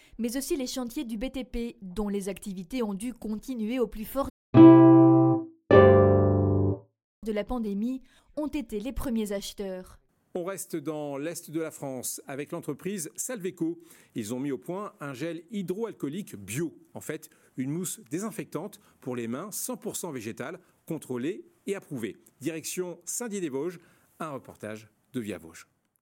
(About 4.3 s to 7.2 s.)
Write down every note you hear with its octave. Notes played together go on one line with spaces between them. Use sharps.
C3 E4
D2 G2 G4 C5 D5